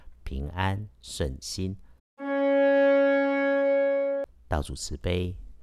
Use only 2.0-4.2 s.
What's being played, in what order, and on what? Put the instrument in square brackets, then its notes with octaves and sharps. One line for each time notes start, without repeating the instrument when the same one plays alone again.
[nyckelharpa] C#4 C#5